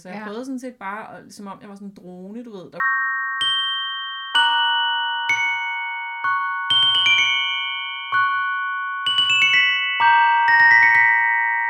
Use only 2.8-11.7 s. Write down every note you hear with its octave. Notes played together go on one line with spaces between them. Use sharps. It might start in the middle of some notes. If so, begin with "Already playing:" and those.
Already playing: C#6 E6 G6 A#6
G7
A#5 D6 F#6 F#7
C#7
C#6 F#6
G7
G7
F#7
D7
C#7
C#6 F#6
F#7
F#7
E7
C#7
B6
A#5 D6 G6
A#6
A#6
B6
C#7
B6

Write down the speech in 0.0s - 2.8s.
Så jeg Ja. prøvede sådan set bare, at- som om jeg var sådan en drone, du ved, der